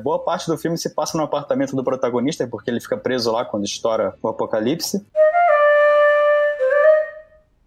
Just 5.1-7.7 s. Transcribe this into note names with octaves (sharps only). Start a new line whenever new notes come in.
D#5
F5
D5
C5
D5
D#5